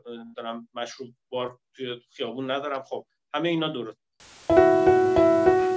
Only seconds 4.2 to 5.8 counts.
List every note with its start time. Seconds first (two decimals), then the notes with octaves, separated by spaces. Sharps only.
4.50 E4
4.57 F#4
4.87 F#4
5.16 E4
5.46 F#4